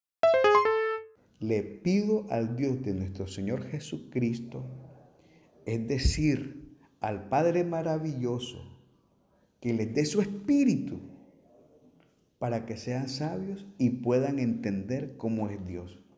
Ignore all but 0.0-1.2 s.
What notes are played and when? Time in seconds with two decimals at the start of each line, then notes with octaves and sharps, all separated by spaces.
0.23 E5
0.34 C5
0.44 G#4
0.55 C6
0.65 A4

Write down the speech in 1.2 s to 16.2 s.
le pido al Dios de nuestro Señor Jesucristo, es decir, al Padre maravilloso, que les dé su espíritu para que sean sabios y puedan entender cómo es Dios.